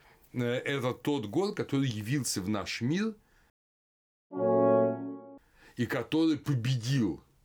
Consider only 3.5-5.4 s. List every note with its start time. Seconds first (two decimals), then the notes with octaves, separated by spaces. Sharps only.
4.32 A#2 F#3 A3 C#4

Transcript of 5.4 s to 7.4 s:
и который победил